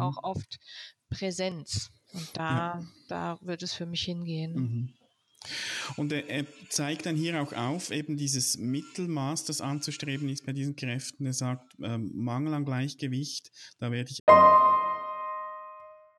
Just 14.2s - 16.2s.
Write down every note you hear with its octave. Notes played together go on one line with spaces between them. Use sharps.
D#5 C6